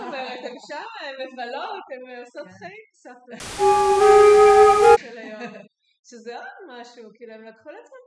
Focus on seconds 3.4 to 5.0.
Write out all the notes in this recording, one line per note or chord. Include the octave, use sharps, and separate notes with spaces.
G4 G#5
G4
G#4 G5
A#4 G#5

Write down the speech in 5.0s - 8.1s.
של היום. שזה עוד משהו, כאילו הם לקחו לעצמם